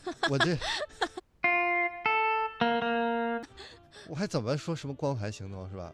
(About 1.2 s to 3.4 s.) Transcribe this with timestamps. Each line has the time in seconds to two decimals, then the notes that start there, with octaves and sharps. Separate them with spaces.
1.44 F4
2.06 A4
2.61 A#3
2.82 A#3